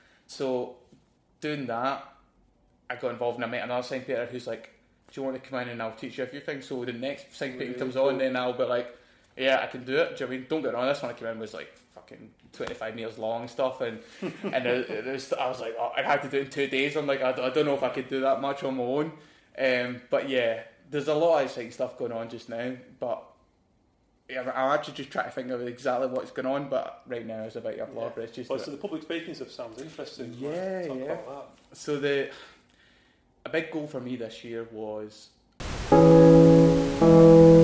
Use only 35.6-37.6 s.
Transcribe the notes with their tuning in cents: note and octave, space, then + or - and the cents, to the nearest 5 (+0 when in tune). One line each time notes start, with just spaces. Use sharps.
E3 +0 C#4 +0 G#4 +0
E3 +0 G#3 +0